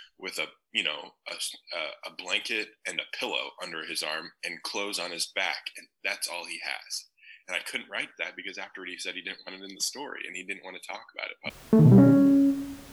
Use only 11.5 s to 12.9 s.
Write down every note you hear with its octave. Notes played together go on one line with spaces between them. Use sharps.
A3
D#3
B2
G3
C#4